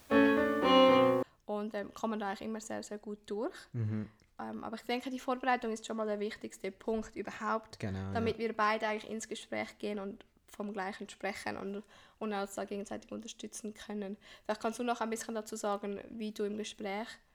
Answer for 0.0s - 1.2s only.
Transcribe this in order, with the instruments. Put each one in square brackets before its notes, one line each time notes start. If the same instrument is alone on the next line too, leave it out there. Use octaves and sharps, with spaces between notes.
[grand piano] A3 [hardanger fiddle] C#4
[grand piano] D4
[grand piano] F#3 [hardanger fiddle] C4
[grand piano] B2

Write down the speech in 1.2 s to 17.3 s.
und ähm, kommen da eigentlich immer sehr, sehr gut durch. Mhm. Ähm, aber ich denke, die Vorbereitung ist schon mal der wichtigste Punkt überhaupt, genau, damit ja. wir beide eigentlich ins Gespräch gehen und vom Gleichen sprechen und, und uns da gegenseitig unterstützen können. Vielleicht kannst du noch ein bisschen dazu sagen, wie du im Gespräch